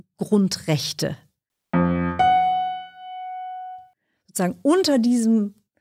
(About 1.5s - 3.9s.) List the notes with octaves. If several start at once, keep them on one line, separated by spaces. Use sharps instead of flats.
F2
F#5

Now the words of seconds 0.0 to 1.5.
Grundrechte